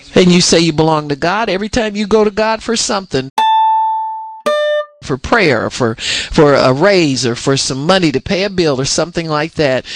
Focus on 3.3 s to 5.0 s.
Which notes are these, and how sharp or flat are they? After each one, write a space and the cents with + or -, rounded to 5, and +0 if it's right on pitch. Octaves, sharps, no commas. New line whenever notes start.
A5 +5
D5 +30